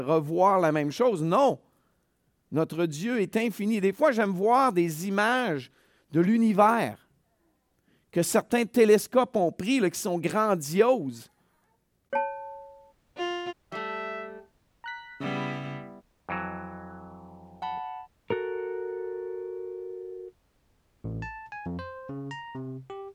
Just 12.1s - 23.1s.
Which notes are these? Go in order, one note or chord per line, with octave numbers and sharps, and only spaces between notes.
C#5 A5
F4
G3 A3 E5
A#5 F#6 B6
C#3 G3 B3 E4
F2 E3 F#3
F#5 A5 B5
F#4 A4 A#4
A1
A5
G#5
F2
C5
C#3
A#5
C3
G4